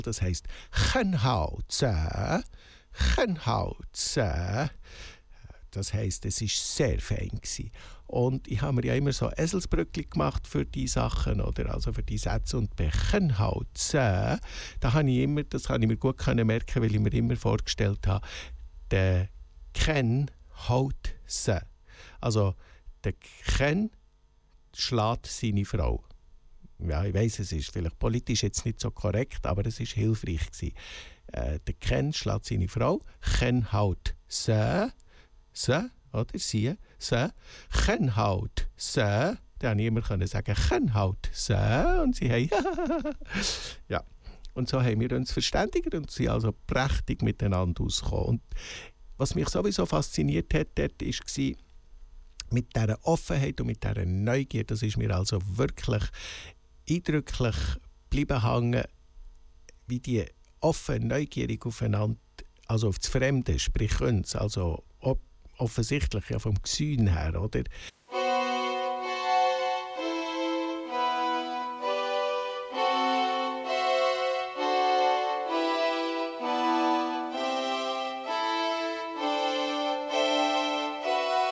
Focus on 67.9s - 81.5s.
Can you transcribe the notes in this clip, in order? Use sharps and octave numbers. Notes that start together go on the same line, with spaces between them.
B3 F#4 C5
F#4 C5 F#5 A5
E4 A4 C5
B3 E4 B4
G4 B4 D5
C4 F#4 A4
F#4 C5 E5
D4 F#4 A4 C5
E4 G4 B4 E5
B3 E4 B4 D5 A5
C4 G4 C5 E5 G5
E4 A4 E5
D4 A4 C5 G5
D4 A4 C5 E5 G5
F#4 B4 E5